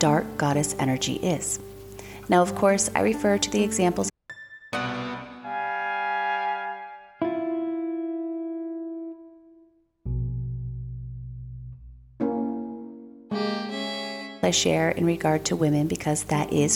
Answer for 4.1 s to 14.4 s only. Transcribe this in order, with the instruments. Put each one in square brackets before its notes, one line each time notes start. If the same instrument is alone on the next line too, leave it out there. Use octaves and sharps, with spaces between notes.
[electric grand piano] A6
[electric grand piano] C2 D5 [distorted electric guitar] B2 [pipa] B3 F#5
[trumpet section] G3 F5 G#5
[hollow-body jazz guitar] E4 F4
[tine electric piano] A#1 B2
[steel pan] A#3 C#4 E4
[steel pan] G#3 [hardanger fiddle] A#3 G4
[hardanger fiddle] C#4 E5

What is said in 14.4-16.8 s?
I share in regard to women because that is